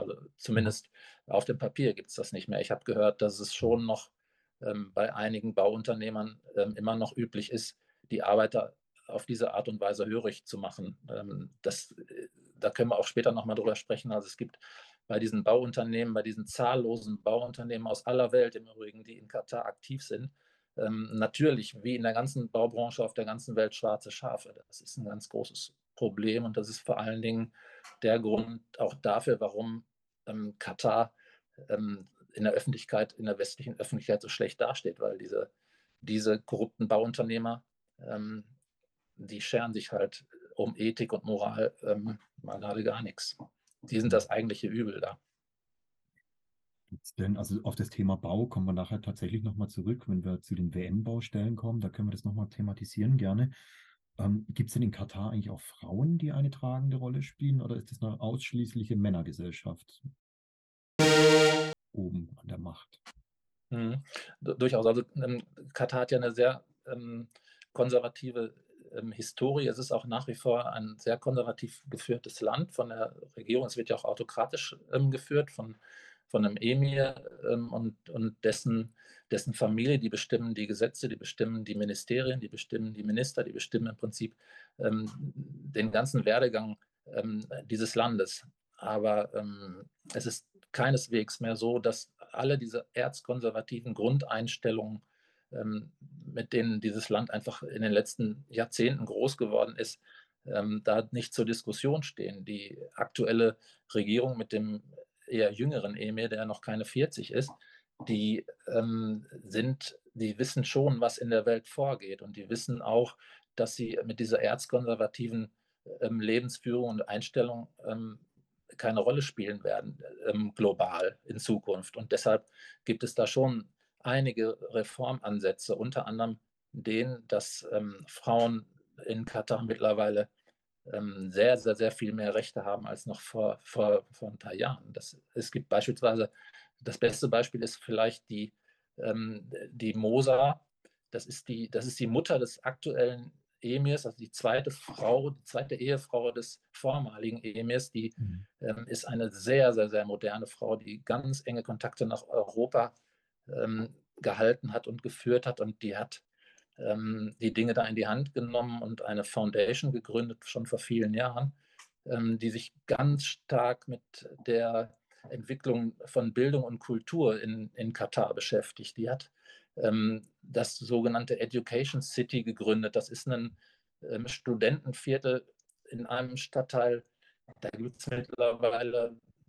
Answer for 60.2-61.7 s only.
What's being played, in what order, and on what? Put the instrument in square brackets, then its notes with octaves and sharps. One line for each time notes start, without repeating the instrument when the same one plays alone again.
[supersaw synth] D#3 A#4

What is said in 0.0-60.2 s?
Also zumindest auf dem Papier gibt es das nicht mehr. Ich habe gehört, dass es schon noch ähm, bei einigen Bauunternehmern ähm, immer noch üblich ist, die Arbeiter auf diese Art und Weise hörig zu machen. Ähm, das, äh, da können wir auch später nochmal drüber sprechen. Also es gibt bei diesen Bauunternehmen, bei diesen zahllosen Bauunternehmen aus aller Welt im Übrigen, die in Katar aktiv sind, ähm, natürlich wie in der ganzen Baubranche auf der ganzen Welt schwarze Schafe. Das ist ein ganz großes Problem und das ist vor allen Dingen der Grund auch dafür, warum ähm, Katar ähm, in der Öffentlichkeit, in der westlichen Öffentlichkeit so schlecht dasteht, weil diese, diese korrupten Bauunternehmer, ähm, die scheren sich halt um Ethik und Moral ähm, mal gerade gar nichts die sind das eigentliche Übel da. Denn, also auf das Thema Bau kommen wir nachher tatsächlich nochmal zurück, wenn wir zu den WM-Baustellen kommen, da können wir das nochmal thematisieren gerne. Ähm, Gibt es denn in Katar eigentlich auch Frauen, die eine tragende Rolle spielen oder ist das eine ausschließliche Männergesellschaft